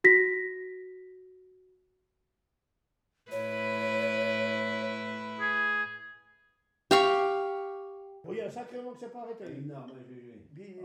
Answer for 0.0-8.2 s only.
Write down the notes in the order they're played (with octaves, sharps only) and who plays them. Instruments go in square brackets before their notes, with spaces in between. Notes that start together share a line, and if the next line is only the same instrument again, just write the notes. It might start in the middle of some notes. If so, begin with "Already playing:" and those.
[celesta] F#4 A#6 B6
[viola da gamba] A2 E4 B4 [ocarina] C#5
[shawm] G#4
[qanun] G4 F5 C#6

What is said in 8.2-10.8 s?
Oui, il y a sacrément que c'est pas Ah, arrêté. GG. Puis, Ah,